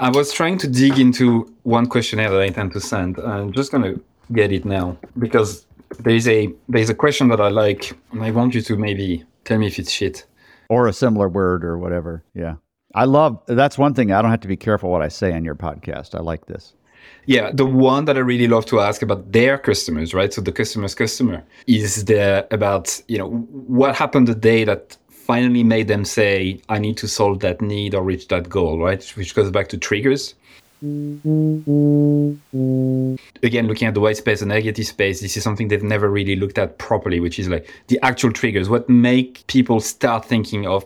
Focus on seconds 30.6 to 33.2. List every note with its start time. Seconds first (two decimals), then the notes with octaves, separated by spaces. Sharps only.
30.82 D3
31.25 D#3
31.67 D3
32.54 C3